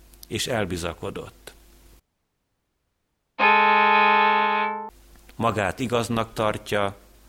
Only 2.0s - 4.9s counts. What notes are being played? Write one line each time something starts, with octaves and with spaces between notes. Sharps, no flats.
G#3 A4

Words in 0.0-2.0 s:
és elbizakodott.